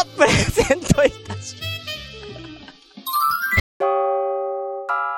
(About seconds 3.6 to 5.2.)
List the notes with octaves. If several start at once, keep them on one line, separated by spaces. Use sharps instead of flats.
G4 C#5 F5 G5 C#6 D#6
F5 G#5 B5 D6 E6 F6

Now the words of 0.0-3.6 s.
プレゼントいたし